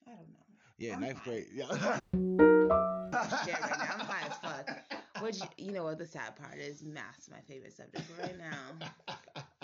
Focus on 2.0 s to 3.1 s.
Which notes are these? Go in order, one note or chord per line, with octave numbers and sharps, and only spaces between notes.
F#3
D#4 A#4
E5 D6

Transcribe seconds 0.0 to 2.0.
I don't know. Yeah, I'm ninth fine. grade. Yeah.